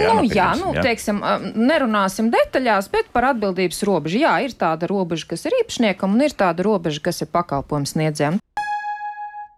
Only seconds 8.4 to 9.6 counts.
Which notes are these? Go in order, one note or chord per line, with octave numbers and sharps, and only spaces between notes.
G#5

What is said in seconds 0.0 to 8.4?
Jā, nu, jā, nu, jā. teiksim, nerunāsim detaļās, bet par atbildības robežu. Jā, ir tāda robeža, kas ir īpašniekam, un ir tāda robeža, kas ir pakalpojums sniedzējiem.